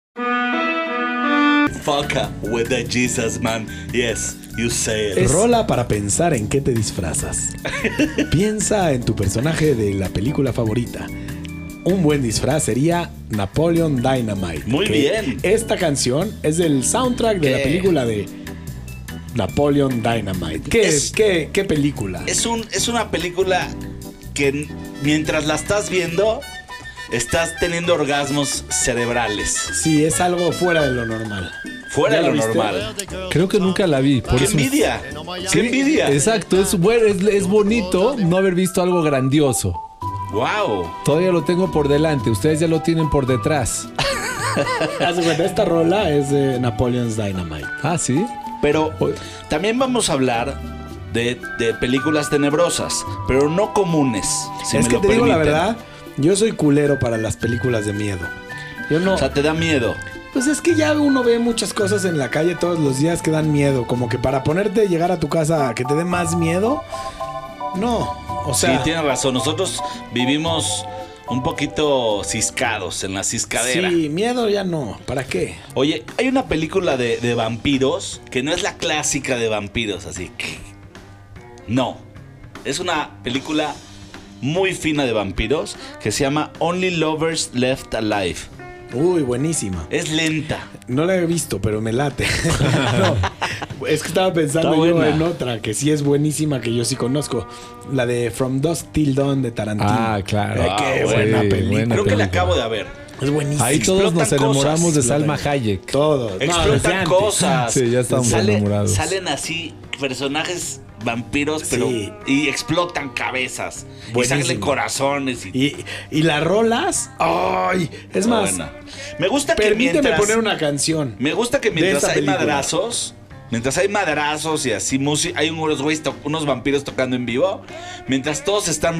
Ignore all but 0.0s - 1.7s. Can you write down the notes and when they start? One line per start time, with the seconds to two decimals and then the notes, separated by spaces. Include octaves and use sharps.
0.18 B3
0.53 E4
0.89 B3
1.23 D4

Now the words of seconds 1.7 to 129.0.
fuck with the Jesus, man. Yes, you say it. Rola para pensar en qué te disfrazas. Piensa en tu personaje de la película favorita. Un buen disfraz sería Napoleon Dynamite. Muy bien. Esta canción es del soundtrack de la película de Napoleon Dynamite. ¿Qué Es- es? ¿Qué, qué película? Es, un, es una película que mientras la estás viendo, estás teniendo orgasmos cerebrales. Sí, es algo fuera de lo normal. Fuera ¿Ya de lo viste? normal. Creo que nunca la vi. Por ¡Qué eso envidia! ¡Qué envidia! Exacto, es, bueno, es, es bonito no haber visto algo grandioso. ¡Wow! Todavía lo tengo por delante, ustedes ya lo tienen por detrás. Esta rola es de Napoleon's Dynamite. Ah, sí. Pero también vamos a hablar de, de películas tenebrosas, pero no comunes. si es me que lo te digo la verdad, yo soy culero para las películas de miedo. Yo no. O sea, te da miedo. Pues es que ya uno ve muchas cosas en la calle todos los días que dan miedo. Como que para ponerte llegar a tu casa a que te dé más miedo. No. O sea. sí, tienes razón. Nosotros vivimos un poquito ciscados en la ciscadera. sí, miedo ya no. ¿Para qué? Oye, hay una película de, de vampiros que no es la clásica de vampiros, así que. No. Es una película muy fina de vampiros que se llama Only Lovers Left Alive. Uy, buenísima. Es lenta. No la he visto, pero me late. No, es que estaba pensando yo en otra que sí es buenísima, que yo sí conozco. La de From Dusk Till Dawn de Tarantino. Ah, claro. Ay, qué Ah, buena sí, película. buena. Creo que la acabo de ver. Es buenísima. Ahí todos nos enamoramos cosas. de Salma Hayek. Todos. No, Explotan cosas. Sí, ya estamos Sale- enamorados. Salen así personajes vampiros, pero. Sí. Y explotan cabezas. Y Buenísimo. salen corazones. Y, Y, y las rolas, ¡ay! Es Está más, buena. Me gusta que permíteme mientras. poner una canción. Me gusta que mientras hay película. madrazos, mientras hay madrazos y así música, hay unos güeyes, unos vampiros tocando en vivo, mientras todos están